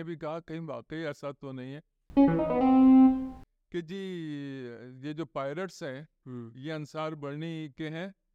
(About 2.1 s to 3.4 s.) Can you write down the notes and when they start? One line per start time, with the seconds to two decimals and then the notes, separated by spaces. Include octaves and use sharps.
2.17 C#4
2.28 E3
2.39 D#4
2.50 B3
2.61 C4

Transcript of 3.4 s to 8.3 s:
कि जी ये जो पायलट्स हैं ये अंसार बढ़नी के हैं।